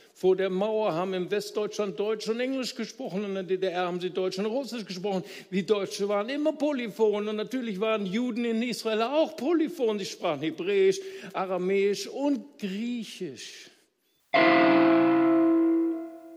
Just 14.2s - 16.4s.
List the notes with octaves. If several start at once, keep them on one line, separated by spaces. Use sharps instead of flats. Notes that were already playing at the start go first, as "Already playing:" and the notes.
E4 G4 A#4 C5 E5 F5